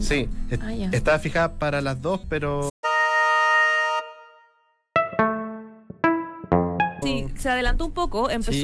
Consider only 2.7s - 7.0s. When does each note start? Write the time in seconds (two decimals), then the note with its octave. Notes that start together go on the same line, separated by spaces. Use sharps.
2.84 A#4 D#5 A#5
4.96 E5
5.19 A3
6.04 E4
6.52 F2
6.80 G#5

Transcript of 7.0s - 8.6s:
Sí, se adelantó un poco, empezó Sí.